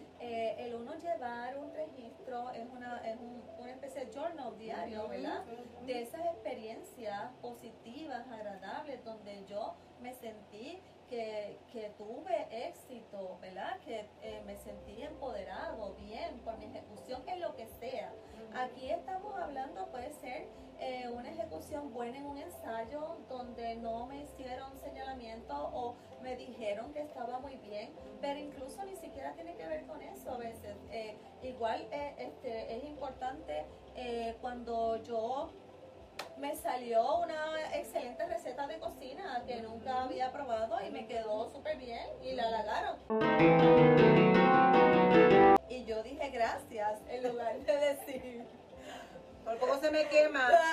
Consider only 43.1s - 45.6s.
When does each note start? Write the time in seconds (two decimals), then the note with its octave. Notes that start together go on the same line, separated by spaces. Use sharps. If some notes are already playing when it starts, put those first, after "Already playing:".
Already playing: A3 A4
43.21 C4 D#4
43.39 E3
43.59 B3 D#4
43.77 D#3
43.97 F#3 A3 D#4
44.16 F#3
44.34 C4 F#4
44.54 F#3
44.73 B3 D#4 F#4
44.93 F#3
45.11 B3 E4 A4
45.30 G3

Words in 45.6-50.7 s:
Y yo dije gracias en lugar de decir. Por poco se me quema.